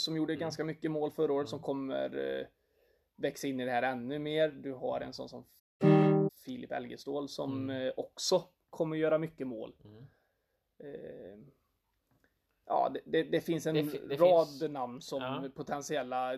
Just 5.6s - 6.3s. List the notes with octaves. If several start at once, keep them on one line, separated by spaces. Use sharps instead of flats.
D#3 G3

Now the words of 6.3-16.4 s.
Filip Elgestål som mm. eh, också kommer göra mycket mål. Mm. Eh, Ja, det, det, det finns en det, rad finns... namn som ja. potentiella